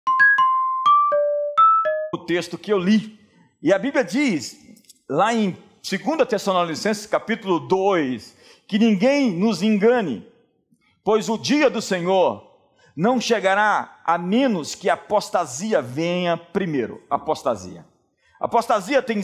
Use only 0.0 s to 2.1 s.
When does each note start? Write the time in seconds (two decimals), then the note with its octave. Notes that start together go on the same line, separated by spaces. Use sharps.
0.07 C6
0.20 G#6
0.38 C6
0.86 D6
1.12 D5
1.58 E6
1.85 D#5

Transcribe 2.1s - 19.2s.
o texto que eu li. E a Bíblia diz, lá em 2 Tessalonicenses capítulo 2, que ninguém nos engane, pois o dia do Senhor não chegará a menos que a apostasia venha primeiro. Apostasia. Apostasia tem